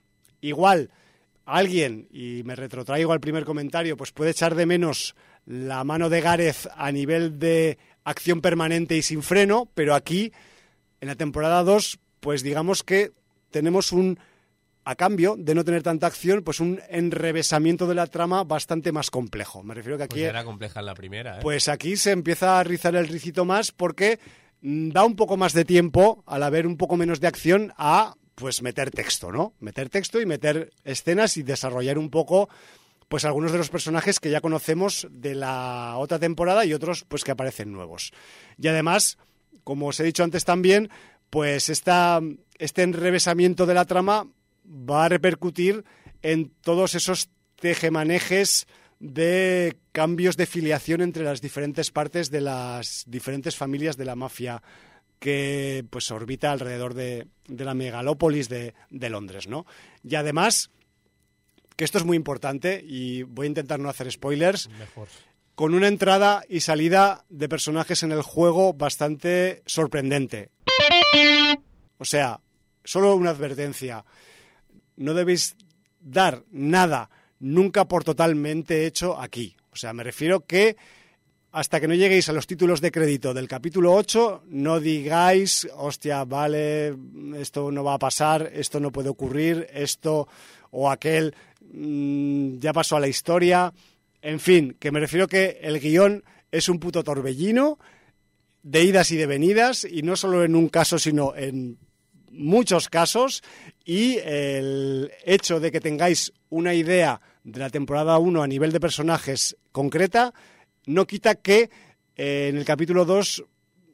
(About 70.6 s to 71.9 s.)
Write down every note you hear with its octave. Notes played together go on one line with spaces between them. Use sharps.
C5
D4
F4
D5
D4